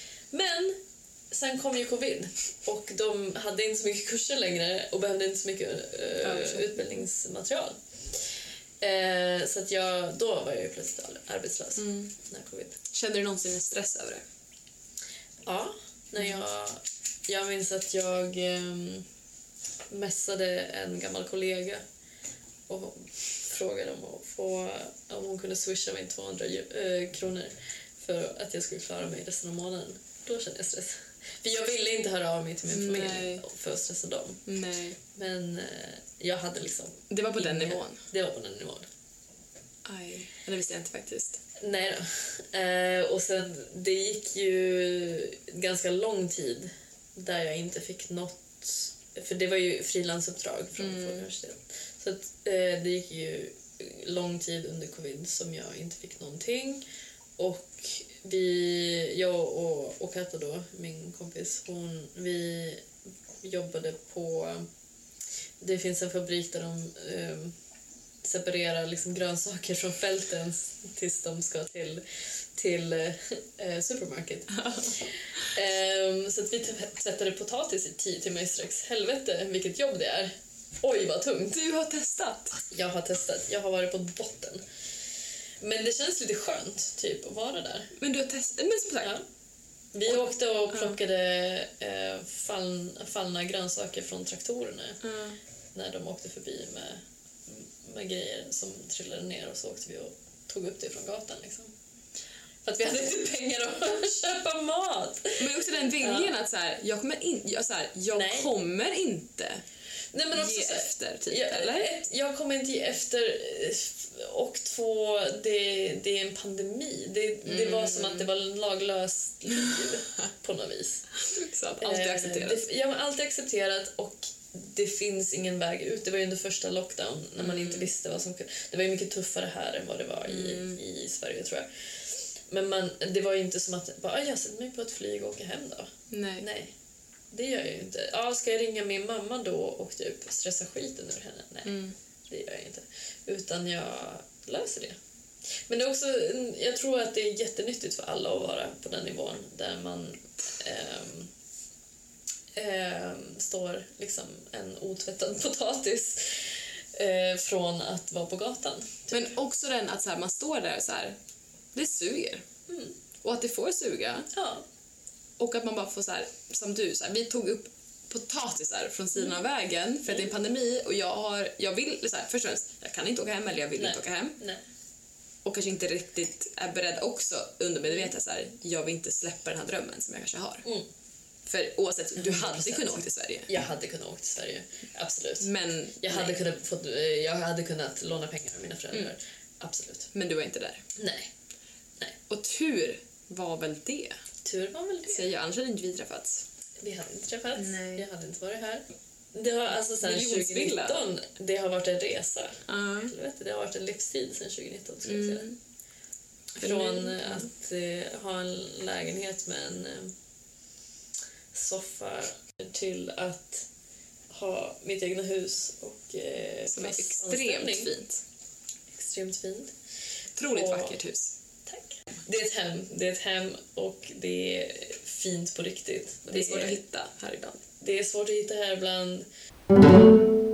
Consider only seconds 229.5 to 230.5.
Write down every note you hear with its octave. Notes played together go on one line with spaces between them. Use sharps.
G3
B3
D3
F#3
A3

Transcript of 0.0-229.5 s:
Men sen kom ju covid och de hade inte så mycket kurser längre och behövde inte så mycket eh, utbildningsmaterial. Eh, så att jag, då var jag ju plötsligt arbetslös när covid. Kände du någonsin stress över det? Ja, när jag, jag minns att jag um, messade en gammal kollega och frågade om, att få, om hon kunde swisha mig 200 ju- eh, kronor för att jag skulle klara mig resten av månaden. Då kände jag stress. För jag ville inte höra av mig till min familj Nej. för att stressa dem. Nej. Men eh, jag hade liksom... Det var på den inga- nivån? Det var på den nivån. Aj. Det visste jag inte faktiskt. Nej då. Eh, och sen, det gick ju ganska lång tid där jag inte fick något... För det var ju frilansuppdrag från Folkuniversitetet. Så att, eh, det gick ju lång tid under covid som jag inte fick någonting. Och vi, jag och, och Katta då, min kompis, hon, vi jobbade på... Det finns en fabrik där de eh, separerar liksom grönsaker från fälten tills de ska till, till eh, supermarket. Ehm, så att vi tvättade potatis i tio timmar i sträck. Helvete vilket jobb det är. Oj vad tungt. Du har testat? Jag har testat. Jag har varit på botten. Men det känns lite skönt typ att vara där. Men du har testat? Men som sagt, Ja. Vi åkte och plockade eh, fall, fallna grönsaker från traktorerna Ja. när de åkte förbi med, med grejer som trillade ner och så åkte vi och tog upp det från gatan. Liksom. För att vi hade inte pengar att köpa mat. Men också den viljan att så här, jag kommer, in, jag, så här, jag Nej. kommer inte Nej, men också ge efter, typ, jag, eller? Ett, jag kommer inte ge efter eh, och två, det, det är en pandemi. Det, det var som att det var en laglös liv på något vis. Att alltid Eh, accepterat. Det, ja, alltid accepterat och det finns ingen väg ut. Det var ju under första lockdown när man Mm. inte visste vad som kunde... Det var ju mycket tuffare här än vad det var i, Mm. i Sverige tror jag. Men man, det var ju inte som att bara, "Ah, jag sätter mig på ett flyg och åker hem då. Nej. Nej, det gör jag ju inte. Ja, ska jag ringa min mamma då och typ stressa skiten ur henne? Nej, Mm. det gör jag inte. Utan jag löser det. Men det är också, jag tror att det är jättenyttigt för alla att vara på den nivån där man ehm, ehm, står liksom en otvättad potatis eh, från att vara på gatan. Men också den att så här, man står där så här, det suger. Mm. Och att det får suga. Ja, Och att man bara får så här, som du, så här, vi tog upp potatisar från sidan av vägen för att det är en pandemi och jag har, jag vill, så här, först och främst, jag kan inte åka hem eller jag vill Nej. inte åka hem. nej. Och kanske inte riktigt är beredd också undermedvetet så här, jag vill inte släppa den här drömmen som jag kanske har. Mm. För oavsett, du hade 100%. kunnat åka till Sverige. Jag hade kunnat åka till Sverige, absolut. Men, Jag hade, nej. kunnat fått, eh, jag hade kunnat låna pengar av mina föräldrar. Absolut. men du var inte där. Nej. Nej. Och tur var väl det, Tur var väl det. säger jag. Annars hade inte vi träffats. Vi hade inte träffats. Nej. Jag hade inte varit här. Det har alltså sedan Miljonsvilla. 2019, det har varit en resa. Ja. Helvete, det har varit en livstid sedan 2019 skulle jag säga. Mm. Från Mm. att eh, ha en lägenhet med en eh, soffa till att ha mitt egna hus och eh, Som är extremt fint. Extremt fint. Otroligt Och- vackert hus. Det är ett hem. Det är ett hem och det är fint på riktigt. Det är svårt att hitta här ibland. Det är svårt att hitta här ibland